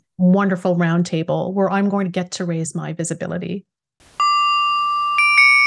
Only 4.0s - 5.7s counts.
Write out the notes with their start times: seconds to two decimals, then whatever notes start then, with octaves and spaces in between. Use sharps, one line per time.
4.20 D6
5.18 D7
5.38 C#7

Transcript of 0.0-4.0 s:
wonderful roundtable where i'm going to get to raise my visibility.